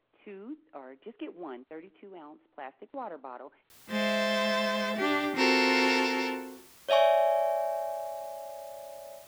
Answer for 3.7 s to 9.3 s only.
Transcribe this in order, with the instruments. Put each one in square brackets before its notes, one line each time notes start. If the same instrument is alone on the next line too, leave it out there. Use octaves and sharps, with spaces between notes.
[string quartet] G#3 C5 E5 A6
D4 G4
C4 F4 F#4 A4 A#4
[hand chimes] C#5 D5 E5 G#5 C#6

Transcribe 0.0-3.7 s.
two or just get one 32 ounce plastic water bottle,